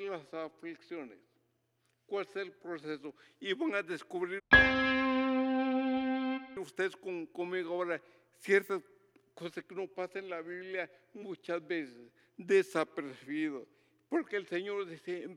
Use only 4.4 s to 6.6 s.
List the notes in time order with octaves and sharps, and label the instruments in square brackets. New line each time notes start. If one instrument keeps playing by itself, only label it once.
[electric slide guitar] C4 [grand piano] G#6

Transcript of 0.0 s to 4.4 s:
las aflicciones. ¿Cuál es el proceso? Y van a descubrir